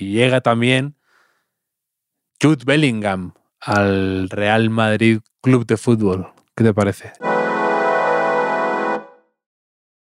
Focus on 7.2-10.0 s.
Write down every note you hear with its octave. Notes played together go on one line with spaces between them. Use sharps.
E3 F#3 G#3 A3 C4 B4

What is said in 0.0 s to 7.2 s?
Y llega también Jude Bellingham al Real Madrid Club de Fútbol. ¿Qué te parece?